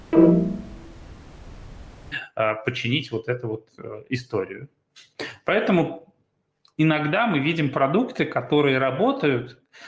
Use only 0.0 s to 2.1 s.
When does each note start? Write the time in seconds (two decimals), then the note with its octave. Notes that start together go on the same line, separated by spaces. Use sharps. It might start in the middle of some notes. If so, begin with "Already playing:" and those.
0.13 F3 G3 A#3 D#4 E4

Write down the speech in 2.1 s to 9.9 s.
э, починить вот эту вот историю. Поэтому иногда мы видим продукты, которые работают,